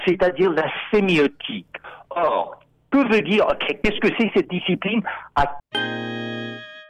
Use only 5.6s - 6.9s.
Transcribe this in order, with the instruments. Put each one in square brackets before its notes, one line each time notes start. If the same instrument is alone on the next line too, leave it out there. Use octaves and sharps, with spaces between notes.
[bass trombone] A#2 [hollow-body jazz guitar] C4 D#4 G#4 [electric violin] D#5 G#6 [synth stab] G6